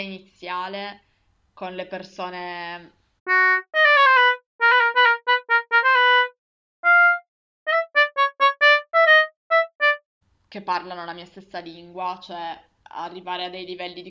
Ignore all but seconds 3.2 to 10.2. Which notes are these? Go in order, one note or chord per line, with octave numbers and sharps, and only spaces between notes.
F#4
D#5
D5
C#5
C5
B4
A#4
B4
A#4
B4
A#4
B4
A#4
A#4
C5
B4
F5
D#5
E5
D5
C#5
C#5
D5
E5
D#5
E5
D5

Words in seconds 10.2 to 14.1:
che parlano la mia stessa lingua, cioè arrivare a dei livelli di